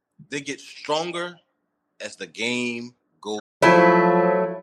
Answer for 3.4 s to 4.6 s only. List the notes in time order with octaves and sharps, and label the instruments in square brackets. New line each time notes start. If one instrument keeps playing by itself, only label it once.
[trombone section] F3 [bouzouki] F#3 A3 E4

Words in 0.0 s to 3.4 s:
they get stronger as the game goes.